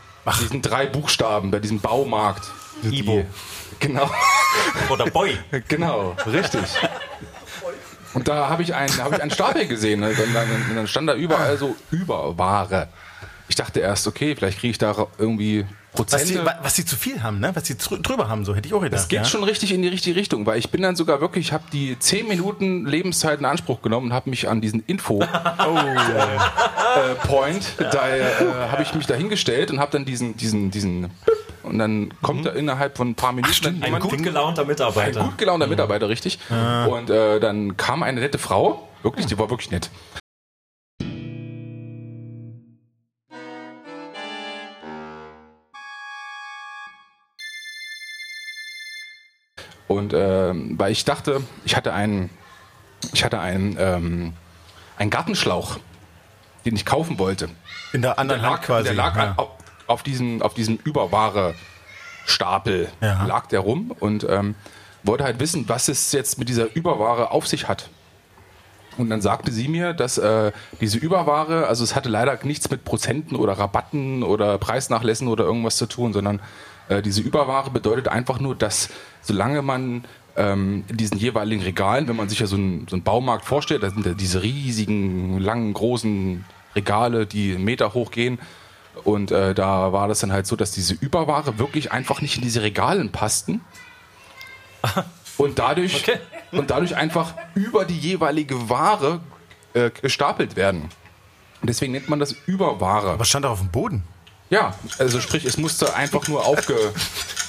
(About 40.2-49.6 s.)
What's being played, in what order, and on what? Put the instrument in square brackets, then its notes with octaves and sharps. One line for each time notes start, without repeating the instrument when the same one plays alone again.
[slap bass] A#2 D3 E3
[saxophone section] C3 B3 D#4
E3 D4
G#3 A3 D4 G4 G#4 D5
D#2
[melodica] G#5 C#6 D6
[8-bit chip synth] A6 C7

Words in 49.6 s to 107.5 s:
Und ähm, weil ich dachte, ich hatte einen, ich hatte einen, ähm, einen Gartenschlauch, den ich kaufen wollte. In der anderen Der Hand lag, quasi. der lag ja. auf, auf diesem, auf diesem Überware Stapel Ja. lag der rum und ähm, wollte halt wissen, was es jetzt mit dieser Überware auf sich hat. Und dann sagte sie mir, dass äh, diese Überware, also es hatte leider nichts mit Prozenten oder Rabatten oder Preisnachlässen oder irgendwas zu tun, sondern äh, diese Überware bedeutet einfach nur, dass solange man ähm, in diesen jeweiligen Regalen, wenn man sich ja so einen, so einen Baumarkt vorstellt, da sind ja diese riesigen, langen, großen Regale, die einen Meter hoch gehen. Und äh, da war das dann halt so, dass diese Überware wirklich einfach nicht in diese Regalen passten. Und dadurch, Okay. und dadurch einfach über die jeweilige Ware äh, gestapelt werden. Und deswegen nennt man das Überware. Was stand da auf dem Boden? Ja, also sprich, es musste einfach nur aufge,